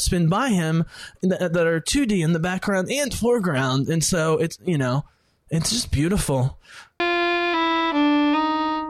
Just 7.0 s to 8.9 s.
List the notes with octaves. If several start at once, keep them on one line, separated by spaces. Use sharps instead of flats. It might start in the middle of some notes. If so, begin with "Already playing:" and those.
Already playing: F4
E4
D4
D#4